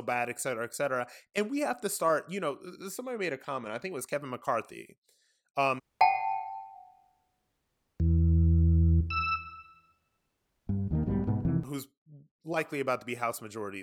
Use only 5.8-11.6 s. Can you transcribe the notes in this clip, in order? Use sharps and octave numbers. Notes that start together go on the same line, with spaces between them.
F#5 G5 A5
E2
E6
G2
D#2 D#3 A#3
B1 G#2 B2 G3
G#2 B2 B3
F2 C3 D#3 E3